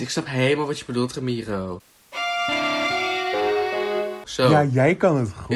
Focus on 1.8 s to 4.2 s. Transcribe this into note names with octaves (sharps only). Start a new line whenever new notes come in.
F5 D6
D4 E4
F#4
G#2
G#3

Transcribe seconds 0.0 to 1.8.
Ik snap helemaal wat je bedoelt, Ramiro.